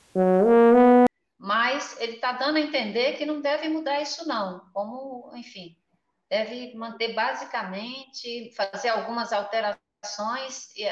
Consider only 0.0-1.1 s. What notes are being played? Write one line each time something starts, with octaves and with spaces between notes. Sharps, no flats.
F#3
A#3
B3